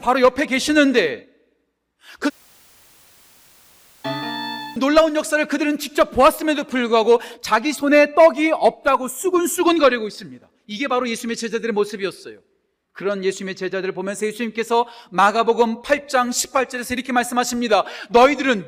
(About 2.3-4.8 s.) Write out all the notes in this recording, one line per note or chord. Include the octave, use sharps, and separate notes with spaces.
C#3 D4 E5 A5
A#3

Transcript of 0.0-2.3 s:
바로 옆에 계시는데, 그